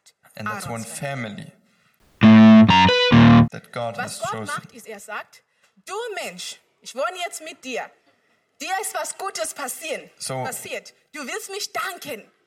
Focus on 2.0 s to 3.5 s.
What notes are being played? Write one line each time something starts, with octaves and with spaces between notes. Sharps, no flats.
A2 A3
F#2 A#5
B4
D#2 A#2